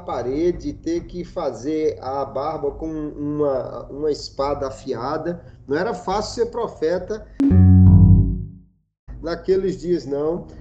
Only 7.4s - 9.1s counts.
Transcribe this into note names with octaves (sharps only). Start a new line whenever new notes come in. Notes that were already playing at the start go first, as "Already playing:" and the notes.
Already playing: C#4
F#2
G#1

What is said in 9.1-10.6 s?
naqueles dias, não,